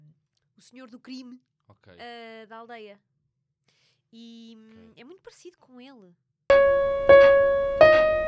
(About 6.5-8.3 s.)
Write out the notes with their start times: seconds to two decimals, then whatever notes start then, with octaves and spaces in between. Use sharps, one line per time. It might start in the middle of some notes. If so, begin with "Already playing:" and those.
Already playing: C#5
7.09 C#5
7.81 D#5